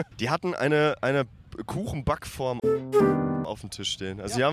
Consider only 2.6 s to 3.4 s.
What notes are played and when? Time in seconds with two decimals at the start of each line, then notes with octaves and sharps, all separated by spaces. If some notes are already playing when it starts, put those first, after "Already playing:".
2.63 C3 A4
2.93 G#4
3.00 D#3 G3 B3 D4 G4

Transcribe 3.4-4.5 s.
auf dem Tisch stehen. Also sie haben